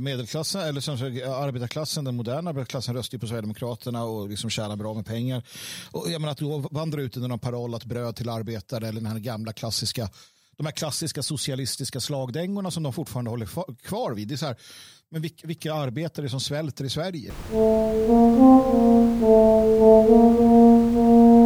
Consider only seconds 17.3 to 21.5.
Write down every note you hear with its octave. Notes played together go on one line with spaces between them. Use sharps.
A3
A#3
C4
A#3
A3
A3
A#3
A#3
A#3